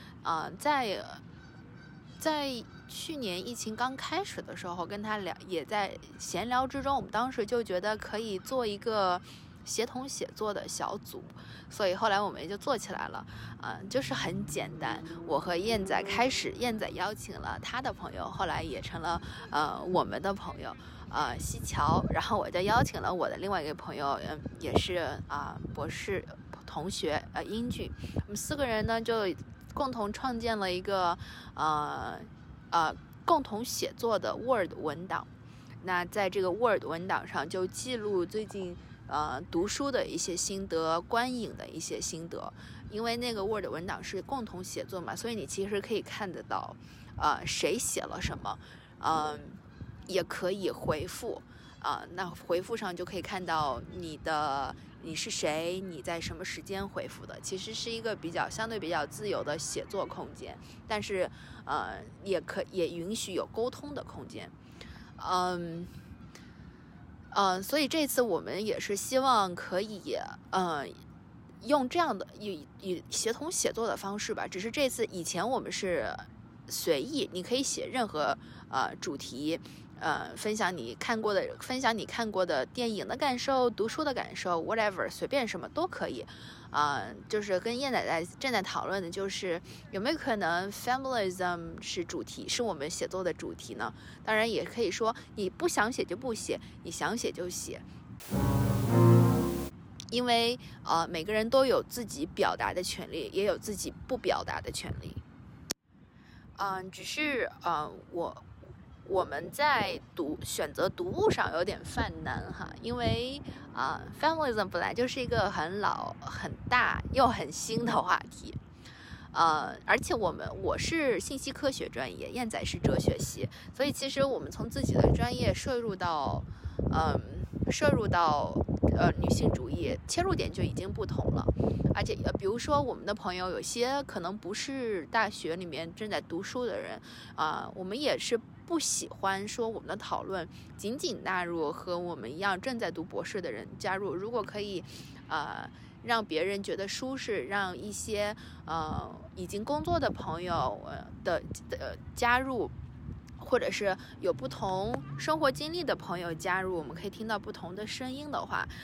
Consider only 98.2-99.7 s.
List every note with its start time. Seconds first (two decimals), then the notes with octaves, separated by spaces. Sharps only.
98.31 C2 G2 A#2 C#3
98.87 A#2 F3 A#3 C4
99.26 C#2